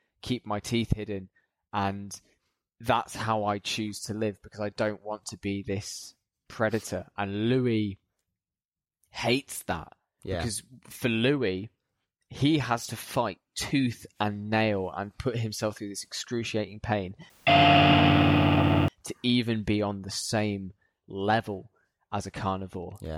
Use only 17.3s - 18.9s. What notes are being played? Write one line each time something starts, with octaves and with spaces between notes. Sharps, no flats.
F#2 D3 F5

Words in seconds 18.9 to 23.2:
to even be on the same level as a carnivore Yeah.